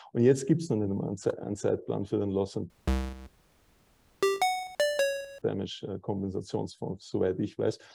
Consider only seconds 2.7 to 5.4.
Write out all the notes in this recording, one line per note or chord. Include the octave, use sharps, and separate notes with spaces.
C2
G4
F#5
D5
C#5